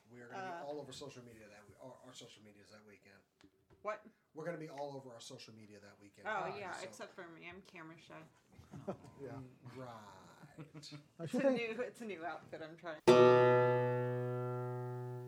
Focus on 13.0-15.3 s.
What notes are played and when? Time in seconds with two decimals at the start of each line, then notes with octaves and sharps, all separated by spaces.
13.08 B2 D6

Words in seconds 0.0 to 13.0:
We are going to Uh, be all over social media that we, our, our social medias that weekend. What? We're going to be all over our social media that weekend. Oh yeah, So- except for me, I'm camera shy. Yeah. right. Don't It's a new, it's a new outfit I'm trying.